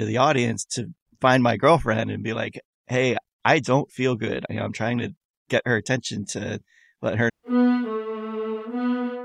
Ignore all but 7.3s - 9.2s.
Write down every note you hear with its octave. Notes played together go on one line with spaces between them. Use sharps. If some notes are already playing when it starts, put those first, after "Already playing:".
B3
A3
B3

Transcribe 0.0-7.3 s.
the audience to find my girlfriend and be like, Hey, I don't feel good. Know, I'm trying to get her attention to, let her